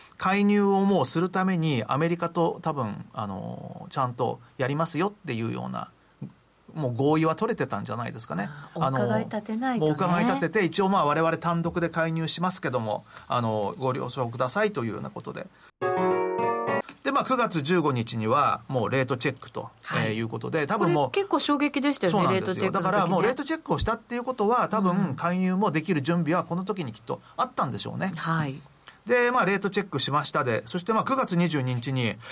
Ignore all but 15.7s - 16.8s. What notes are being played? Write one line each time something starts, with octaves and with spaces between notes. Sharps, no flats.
F#4 G#4 C#5
F#3 E4
A#4
A#3 D5
G3 A3 C#4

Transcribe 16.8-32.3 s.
で、まあ9月15日にはもうレートチェックと、はい、えー、いうことで、多分もう。結構衝撃でしたよね、そうなんですよ。だからもうレートチェックをしたっていうことは、多分介入もできる準備はこの時にきっとあったんでしょうね。はい。で、まあ、レートチェックしましたで、そしてまあ、9月22日に、